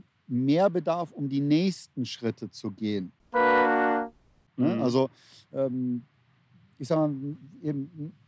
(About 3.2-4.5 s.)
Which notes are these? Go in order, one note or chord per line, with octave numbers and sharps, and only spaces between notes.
A#3 D4 F#4 B4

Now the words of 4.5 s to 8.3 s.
Ne? Mhm. Also ähm, ich sag mal, eben,